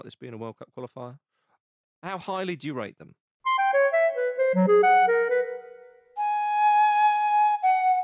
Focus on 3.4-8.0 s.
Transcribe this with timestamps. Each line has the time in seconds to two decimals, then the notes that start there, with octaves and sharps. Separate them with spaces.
3.46 C6
3.58 G5
3.73 C#5
3.93 E5
4.16 B4
4.38 C5
4.55 F#3
4.68 G#4
4.83 F#5
5.07 A#4
5.29 B4
6.17 G#5
7.63 F#5